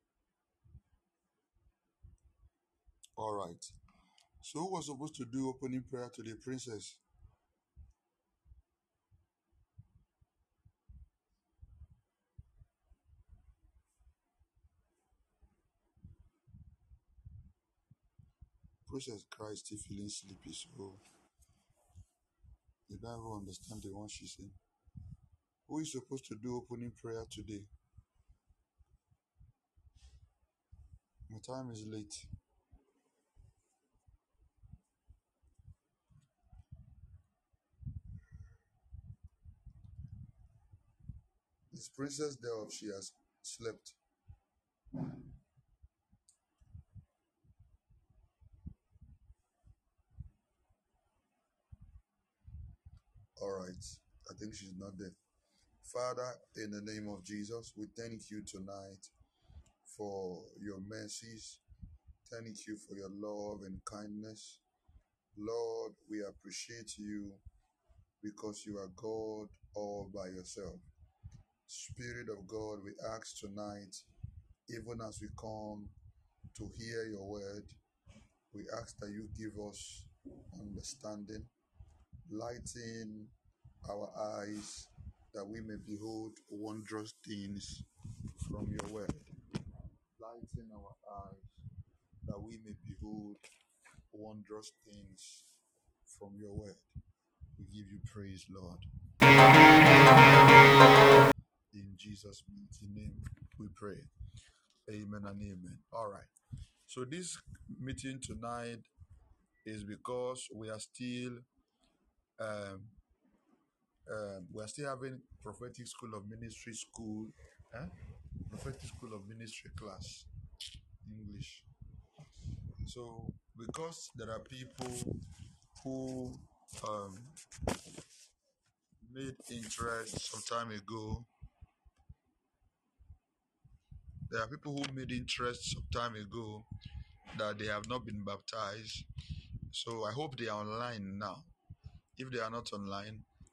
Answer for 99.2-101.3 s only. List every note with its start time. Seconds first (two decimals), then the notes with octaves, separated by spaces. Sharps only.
99.22 C#3 A#3
99.38 C3 C4
99.54 D#3 A#3
99.85 C#3 A3
99.96 A#3
100.06 C3 C4
100.17 C#3 A#3
100.33 A#3
100.48 C#3 A#3
100.80 C3 C4
100.96 A3
101.12 A#3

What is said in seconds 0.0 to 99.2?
All right. So who was supposed to do opening prayer to the princess? Princess cries still feeling sleepy, so you don't understand the one she's saying. Who is supposed to do opening prayer today? My time is late. This Princess thereof, she has slept? All right. I think she's not there. Father, in the name of Jesus, we thank you tonight for your mercies. Thank you for your love and kindness. Lord, we appreciate you because you are God all by yourself. Spirit of God, we ask tonight, even as we come to hear your word, we ask that you give us understanding, lighten our eyes, that we may behold wondrous things from your word. Lighten our eyes, that we may behold wondrous things from your word. We give you praise, Lord.